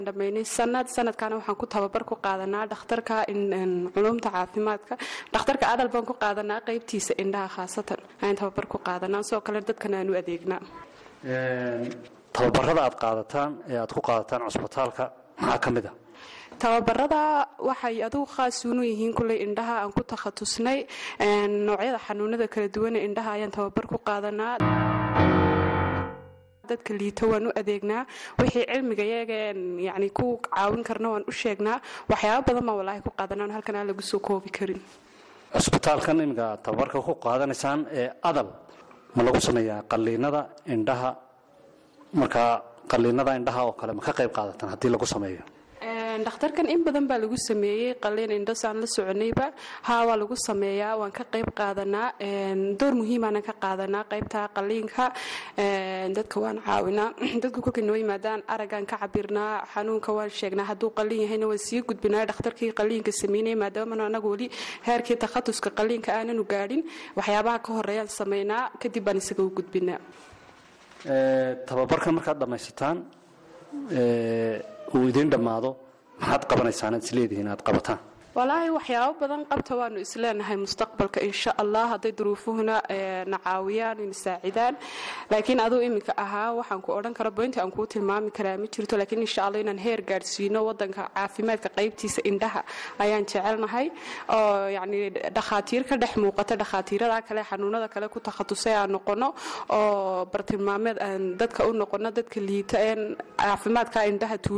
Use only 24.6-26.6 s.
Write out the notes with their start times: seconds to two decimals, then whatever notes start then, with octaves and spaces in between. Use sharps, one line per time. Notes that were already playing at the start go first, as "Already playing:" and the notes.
Already playing: A#1 G#2 F3
25.15 F#1 F2 D#3 F#3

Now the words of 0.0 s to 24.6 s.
dhammaynay sanad sanadkana waxaan ku tababar ku qaadanaa dhakhtarka culumta caafimaadka. Dhakhtarka adal baan ku qaadanaa qeybtiisa indhaha khaasatan. Ayaan tababar ku qaadanaa sidoo kale dadkan aan u adeegnaa tababarada aad qaadataan ee aad ku qaadataan cusbitaalka maxaa ka mid a tababarada waxay adugu khaasuunu yihiin kuley indhaha aan ku takhatusnay noocyada xanuunada kala duwane indhaha ayaan tababar ku qaadanaa